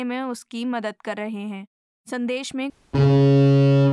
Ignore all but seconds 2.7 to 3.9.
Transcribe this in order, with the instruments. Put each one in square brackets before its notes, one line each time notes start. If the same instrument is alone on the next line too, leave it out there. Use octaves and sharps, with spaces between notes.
[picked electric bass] C#3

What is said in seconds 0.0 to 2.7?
में उसकी मदद कर रहे हैं। संदेश में